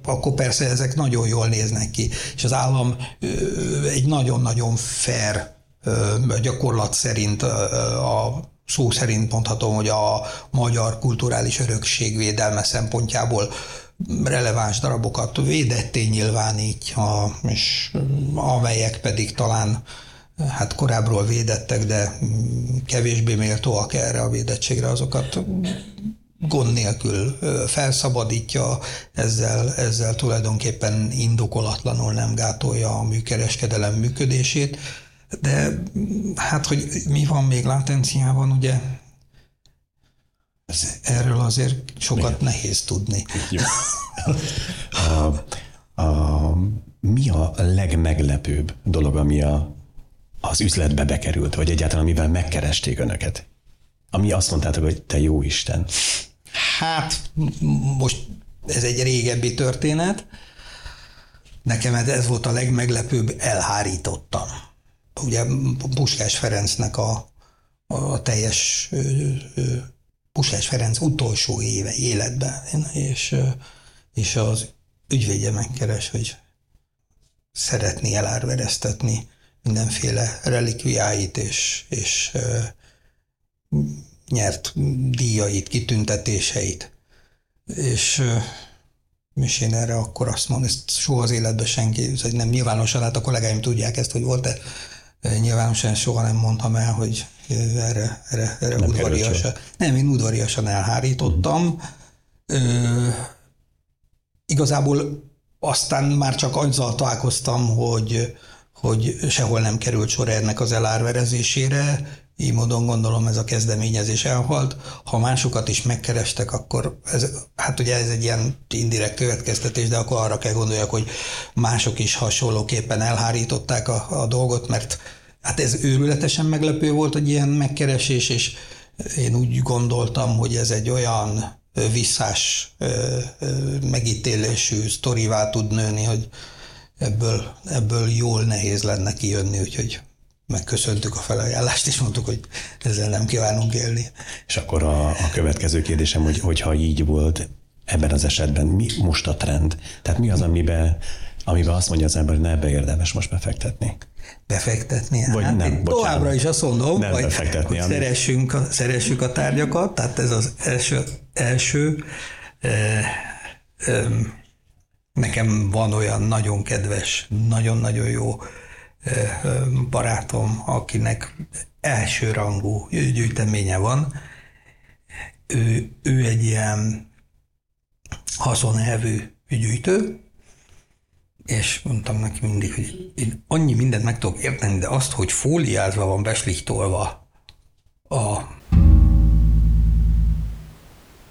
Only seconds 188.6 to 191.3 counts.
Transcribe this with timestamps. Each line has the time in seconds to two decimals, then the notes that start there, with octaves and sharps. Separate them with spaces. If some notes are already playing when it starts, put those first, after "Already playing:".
188.72 A1 D#2